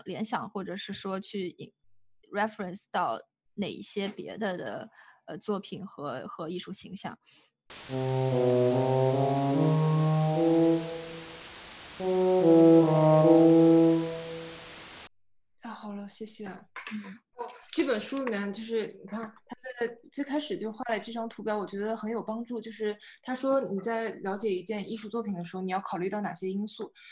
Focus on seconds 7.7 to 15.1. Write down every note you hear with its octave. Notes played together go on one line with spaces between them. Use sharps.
C3
B2
C3
C#3
D#3
E3
F#3
E3
D#3
E3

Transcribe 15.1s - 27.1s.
太好了，谢谢。嗯，这本书里面就是你看他在最开始就画了这张图表，我觉得很有帮助。就是他说你在了解一件艺术作品的时候，你要考虑到哪些因素？